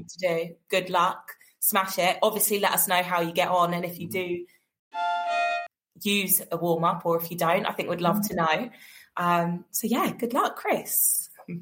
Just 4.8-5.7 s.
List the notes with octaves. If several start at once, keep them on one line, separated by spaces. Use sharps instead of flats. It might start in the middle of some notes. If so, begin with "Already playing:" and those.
F5 A5
D#5 F5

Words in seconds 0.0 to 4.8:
up to do. Good luck. Smash it. Obviously, let us know how you get on, and if you do